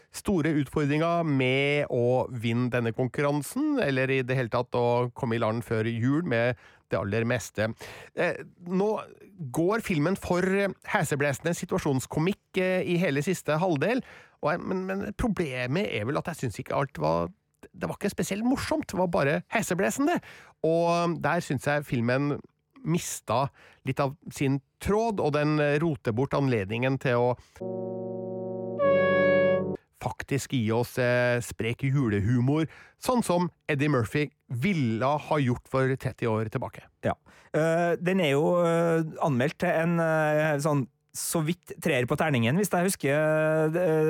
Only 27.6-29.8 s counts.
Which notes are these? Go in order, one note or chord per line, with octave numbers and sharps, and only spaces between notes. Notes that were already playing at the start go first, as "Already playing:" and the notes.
Already playing: A#2 F#3
G2 D3 F#3 C#5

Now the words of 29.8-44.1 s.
faktisk gi oss eh, sprek julehumor, sånn som Eddie Murphy ville ha gjort for 30 år tilbake. Ja. Uh, den er jo uh, anmeldt til en uh, sånn så vidt treer på terningen, hvis jeg husker